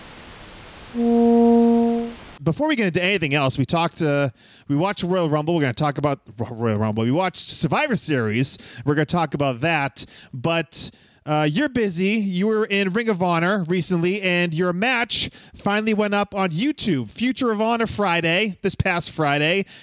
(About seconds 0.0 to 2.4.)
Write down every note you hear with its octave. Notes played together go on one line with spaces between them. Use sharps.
A#3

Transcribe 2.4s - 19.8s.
Before we get into anything else, we talked. Uh, we watched Royal Rumble. We're going to talk about Royal Rumble. We watched Survivor Series. We're going to talk about that. But uh, you're busy. You were in Ring of Honor recently, and your match finally went up on YouTube. Future of Honor Friday, this past Friday.